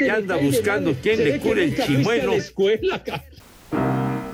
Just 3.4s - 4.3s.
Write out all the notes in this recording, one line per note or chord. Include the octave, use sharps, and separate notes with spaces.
C2 C3 D#3 A#3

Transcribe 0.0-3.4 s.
¿Qué anda buscando? madre. ¿Quién le que cura el chimuelo? la escuela, ca-